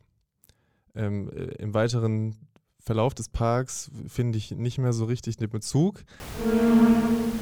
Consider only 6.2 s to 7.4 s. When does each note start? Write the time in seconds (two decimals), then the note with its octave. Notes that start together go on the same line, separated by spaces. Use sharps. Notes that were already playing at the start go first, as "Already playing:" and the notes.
6.35 D#3 A3 A#3